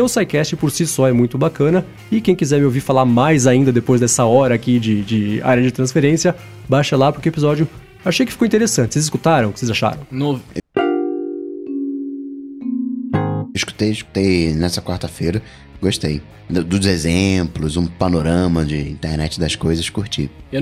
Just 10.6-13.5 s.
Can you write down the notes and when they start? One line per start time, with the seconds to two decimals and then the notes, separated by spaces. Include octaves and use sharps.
10.77 D4 F4 G4 A#4 F5 F#5
11.67 C#4
12.61 A#3 C4
13.14 G#2 D#3 G#4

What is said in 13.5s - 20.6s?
escutei, escutei nessa quarta-feira, gostei. Do- Dos exemplos, um panorama de internet das coisas, curti. eu